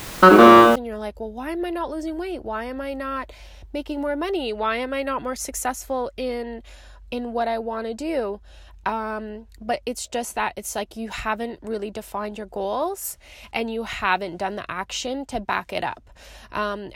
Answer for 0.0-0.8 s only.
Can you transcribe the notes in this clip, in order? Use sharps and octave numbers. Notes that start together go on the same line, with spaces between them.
F#3
G#2
A#2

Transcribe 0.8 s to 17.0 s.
and you're like well why am i not losing weight? Why am i not making more money? Why am i not more successful in in what i want to do um, but it's just that it's like you haven't really defined your goals and you haven't done the action to back it up. Um,